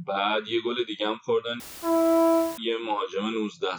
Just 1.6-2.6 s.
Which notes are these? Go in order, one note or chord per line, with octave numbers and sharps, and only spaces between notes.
E4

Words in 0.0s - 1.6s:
بعد یه گل دیگه هم خوردن.